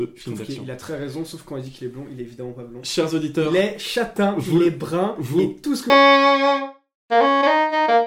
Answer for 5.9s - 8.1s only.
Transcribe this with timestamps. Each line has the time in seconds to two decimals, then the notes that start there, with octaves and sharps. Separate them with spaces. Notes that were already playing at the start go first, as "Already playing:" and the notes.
Already playing: C#4
7.11 A#3
7.21 C#4
7.43 C#4
7.47 D#4
7.72 D#4
7.88 A#3